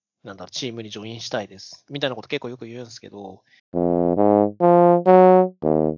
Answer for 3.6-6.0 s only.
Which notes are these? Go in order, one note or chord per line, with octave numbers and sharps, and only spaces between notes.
F2
G#2
F3
F#3
D#2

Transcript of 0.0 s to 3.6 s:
なんだろう、チームにジョインしたいです。みたいなこと結構よく言うんですけど、